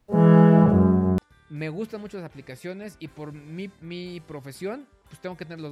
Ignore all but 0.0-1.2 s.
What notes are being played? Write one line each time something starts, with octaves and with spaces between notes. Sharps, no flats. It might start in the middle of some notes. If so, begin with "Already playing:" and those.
E3 G#3
F#2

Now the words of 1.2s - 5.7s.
me gustan mucho las aplicaciones y por mi, mi profesión, pues tengo que tener los